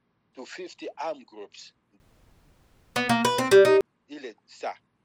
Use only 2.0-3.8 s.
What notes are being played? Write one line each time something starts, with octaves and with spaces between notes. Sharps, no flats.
B3
A#3
B4
C4
G3
D#4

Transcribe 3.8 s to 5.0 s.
ile sa